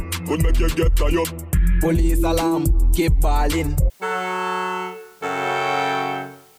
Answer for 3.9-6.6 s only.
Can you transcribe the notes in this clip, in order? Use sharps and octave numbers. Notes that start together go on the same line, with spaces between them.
F#3 A4
F#2 C#3 F#3 A4 G5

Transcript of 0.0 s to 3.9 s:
could make you get tired up. Police alarm, keep balling.